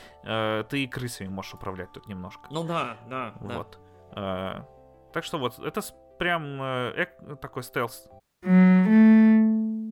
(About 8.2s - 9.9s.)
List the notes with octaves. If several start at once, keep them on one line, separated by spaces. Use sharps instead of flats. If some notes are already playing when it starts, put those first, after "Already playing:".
F#3
A3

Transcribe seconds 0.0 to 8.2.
э, ты и крысами можешь управлять тут немножко. Ну да, да. Вот. Да. Э, так что вот, это прям э, такой стелс.